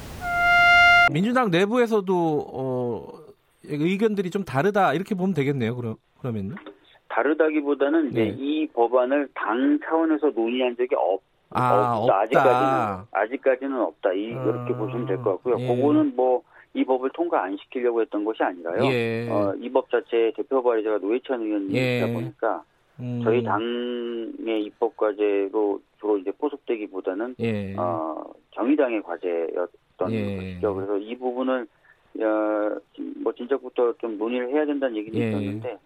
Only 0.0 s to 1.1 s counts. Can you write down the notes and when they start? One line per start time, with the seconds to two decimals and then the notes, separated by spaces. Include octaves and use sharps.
0.23 F5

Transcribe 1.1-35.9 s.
예. 민주당 내부에서도 어, 의견들이 좀 다르다 이렇게 보면 되겠네요. 그러, 그러면 다르다기보다는 네. 이 법안을 당 차원에서 논의한 적이 없, 아, 없다. 아직까지는 아직까지는 없다. 이, 아, 이렇게 보시면 될것 같고요. 예. 그거는 뭐이 법을 통과 안 시키려고 했던 것이 아니라요. 예. 어, 이법 자체 대표 발의자가 노회찬 의원이다 예. 보니까 음. 저희 당의 입법 과제로 주로 이제 포섭되기보다는 예. 어, 정의당의 과제였던 예. 것이죠. 그래서 이 부분을 야, 뭐 진작부터 좀 논의를 해야 된다는 얘기는 예. 있었는데